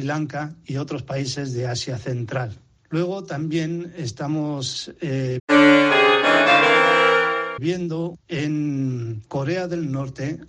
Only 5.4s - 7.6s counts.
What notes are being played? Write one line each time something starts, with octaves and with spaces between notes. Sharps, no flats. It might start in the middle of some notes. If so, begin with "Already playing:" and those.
D3 C#4 D4
C3 G#4
D#3 E3 G#3 A3 C#4 D4
A2 D3 A4 C5 F5
E3 C4 A#4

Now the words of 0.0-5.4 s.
Lanka y otros países de Asia Central. Luego también estamos eh,